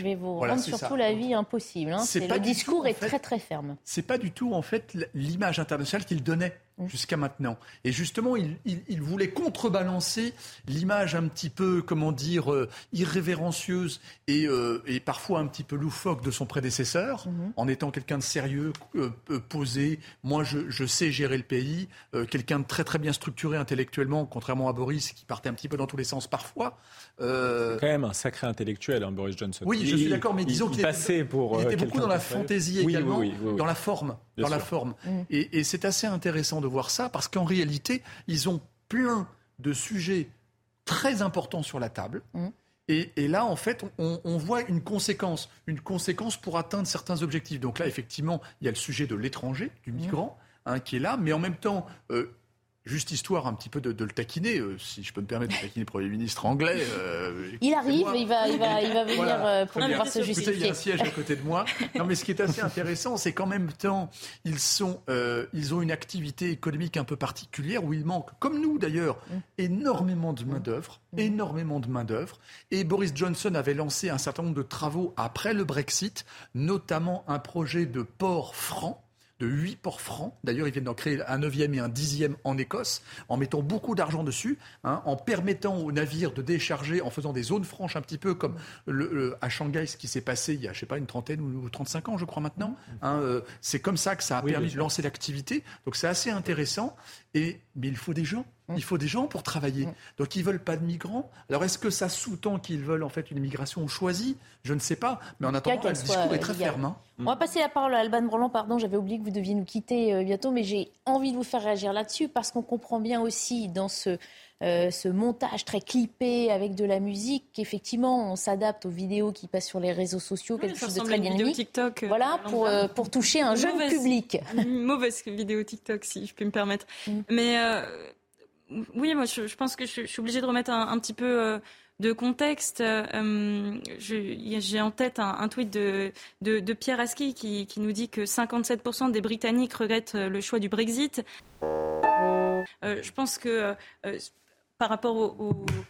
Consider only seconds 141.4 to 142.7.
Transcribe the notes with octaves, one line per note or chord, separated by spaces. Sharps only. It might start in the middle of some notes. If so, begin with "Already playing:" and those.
D#2
D#4 A5
F#3